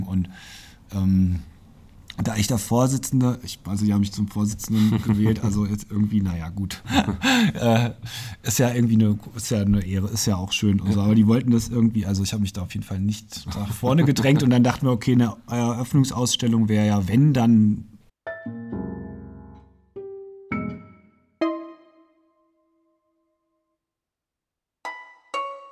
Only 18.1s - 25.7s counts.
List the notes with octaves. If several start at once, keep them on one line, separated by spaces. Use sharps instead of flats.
E5 A6
A#2
C#2 F#2 C3
G4
F1 B1 G#2 G#3 E6 C#7
E4 D#5 C6
B5
C#5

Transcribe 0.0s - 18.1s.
Und ähm, da ich der Vorsitzende, ich, also die haben mich zum Vorsitzenden gewählt, also jetzt irgendwie, naja, gut. äh, ist ja irgendwie eine, ist ja eine Ehre, ist ja auch schön und so, aber die wollten das irgendwie, also ich habe mich da auf jeden Fall nicht nach vorne gedrängt und dann dachten wir, okay, eine Eröffnungsausstellung wäre ja, wenn dann